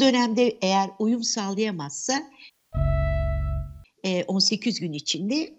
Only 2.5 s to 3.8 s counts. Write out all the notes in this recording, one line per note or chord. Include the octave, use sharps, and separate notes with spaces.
F#1 C#2 E5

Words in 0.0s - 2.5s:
dönemde eğer uyum sağlayamazsa